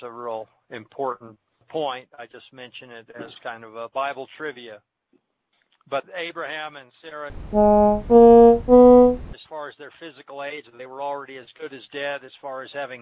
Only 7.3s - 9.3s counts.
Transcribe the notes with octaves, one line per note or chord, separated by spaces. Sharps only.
G#3
A#3
B3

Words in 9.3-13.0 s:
as far as their physical age, they were already as good as dead as far as having